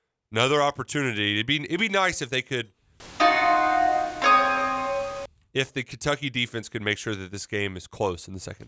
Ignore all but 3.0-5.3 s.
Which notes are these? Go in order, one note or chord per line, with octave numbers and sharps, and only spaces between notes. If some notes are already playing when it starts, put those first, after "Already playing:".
D#4 F4 F#4 C6
C4 C#5 D#6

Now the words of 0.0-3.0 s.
Another opportunity. It'd be it'd be nice if they could,